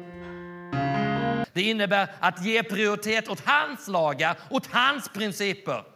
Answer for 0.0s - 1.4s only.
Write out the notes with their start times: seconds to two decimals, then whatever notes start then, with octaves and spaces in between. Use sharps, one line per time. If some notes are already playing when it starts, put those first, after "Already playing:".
Already playing: F3
0.73 C#3
0.94 G#3
1.16 A#3